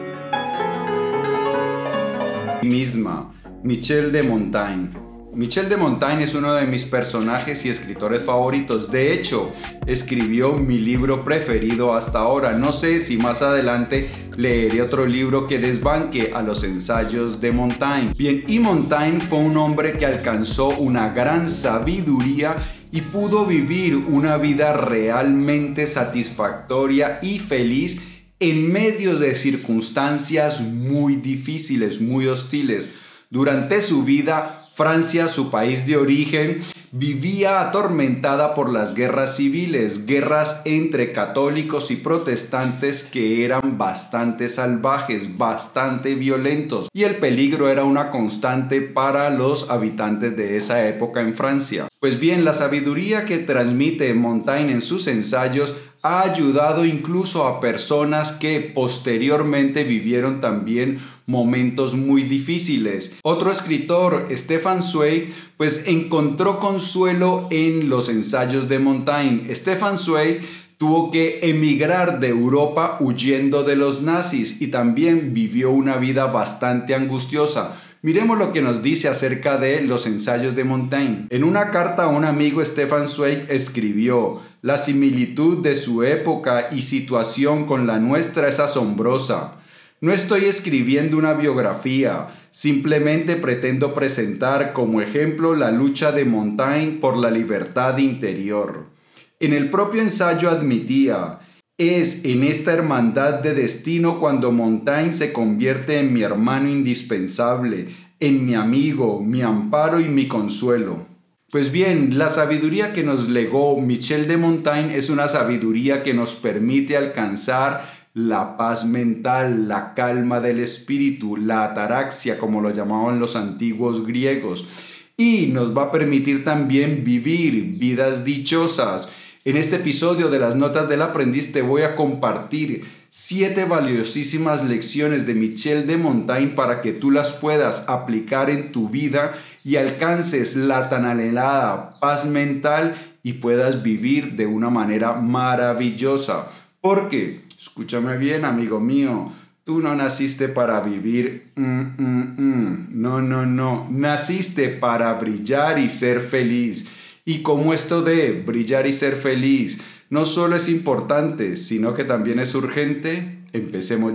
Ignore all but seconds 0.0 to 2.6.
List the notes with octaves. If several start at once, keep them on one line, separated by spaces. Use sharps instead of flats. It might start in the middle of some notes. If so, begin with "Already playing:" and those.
Already playing: D3 F#3 C#4
C#4
B3 G#5
F3
A4
B3
G#4
B3
C#3 A4
G#4
C#3 A4
C#5
C#3 B4
C#4
D5
G#3 C#5
B3
D5
A2
F5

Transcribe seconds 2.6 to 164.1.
misma. Michel de Montaigne. Michel de Montaigne es uno de mis personajes y escritores favoritos. De hecho, escribió mi libro preferido hasta ahora. No sé si más adelante leeré otro libro que desbanque a los ensayos de Montaigne. Bien, y Montaigne fue un hombre que alcanzó una gran sabiduría y pudo vivir una vida realmente satisfactoria y feliz en medio de circunstancias muy difíciles, muy hostiles. Durante su vida, Francia, su país de origen, vivía atormentada por las guerras civiles, guerras entre católicos y protestantes que eran bastante salvajes, bastante violentos, y el peligro era una constante para los habitantes de esa época en Francia. Pues bien, la sabiduría que transmite Montaigne en sus ensayos ha ayudado incluso a personas que posteriormente vivieron también momentos muy difíciles. Otro escritor, Stefan Zweig, pues encontró consuelo en los ensayos de Montaigne. Stefan Zweig tuvo que emigrar de Europa huyendo de los nazis y también vivió una vida bastante angustiosa Miremos lo que nos dice acerca de los ensayos de Montaigne. En una carta a un amigo, Stefan Zweig escribió, la similitud de su época y situación con la nuestra es asombrosa. No estoy escribiendo una biografía, simplemente pretendo presentar como ejemplo la lucha de Montaigne por la libertad interior. En el propio ensayo admitía, es en esta hermandad de destino cuando Montaigne se convierte en mi hermano indispensable, en mi amigo, mi amparo y mi consuelo. Pues bien, la sabiduría que nos legó Michel de Montaigne es una sabiduría que nos permite alcanzar la paz mental, la calma del espíritu, la ataraxia, como lo llamaban los antiguos griegos, y nos va a permitir también vivir vidas dichosas, en este episodio de las Notas del Aprendiz te voy a compartir siete valiosísimas lecciones de Michel de Montaigne para que tú las puedas aplicar en tu vida y alcances la tan anhelada paz mental y puedas vivir de una manera maravillosa. Porque, escúchame bien, amigo mío, Tú no naciste para vivir, mm, mm, mm. no, no, no, naciste para brillar y ser feliz. Y como esto de brillar y ser feliz no solo es importante, sino que también es urgente, empecemos